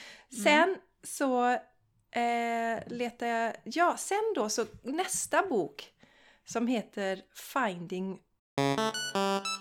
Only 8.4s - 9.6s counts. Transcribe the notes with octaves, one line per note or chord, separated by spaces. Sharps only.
C#3
A3
F#6
G3
E6